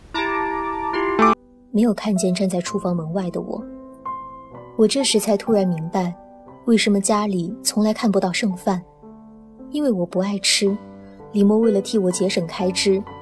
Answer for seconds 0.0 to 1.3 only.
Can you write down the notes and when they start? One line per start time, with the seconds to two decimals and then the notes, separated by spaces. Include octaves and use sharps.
0.14 E4 G4 A5 A#5 D6
0.93 E4 F4 G4 C6
1.19 A3 G5 G#5 D6